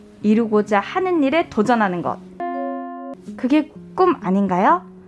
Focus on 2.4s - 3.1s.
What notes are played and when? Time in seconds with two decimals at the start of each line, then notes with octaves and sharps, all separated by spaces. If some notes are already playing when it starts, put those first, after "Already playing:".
Already playing: C4 F4
2.54 C#5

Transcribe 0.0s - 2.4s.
이루고자 하는 일에 도전하는 것.